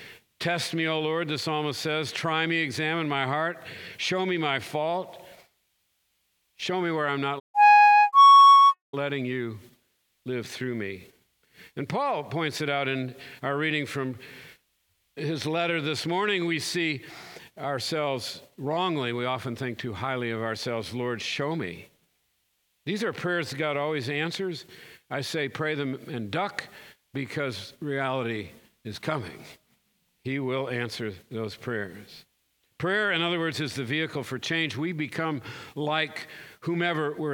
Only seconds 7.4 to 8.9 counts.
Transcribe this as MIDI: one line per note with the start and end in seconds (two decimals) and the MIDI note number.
7.56 8.04 80
8.15 8.69 85